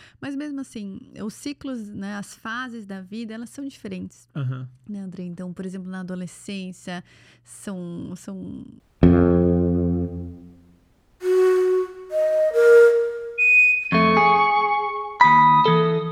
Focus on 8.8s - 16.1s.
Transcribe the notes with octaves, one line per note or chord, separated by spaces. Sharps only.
F2
F#4
D#5
A#4
D#7
F2 A3 C#6
G#4
D#2 B5 D#6
E3 A4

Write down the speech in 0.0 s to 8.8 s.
Mas mesmo assim, os ciclos, né? As fases da vida, elas são diferentes, aham. né, André? Então, por exemplo, na adolescência, são, são,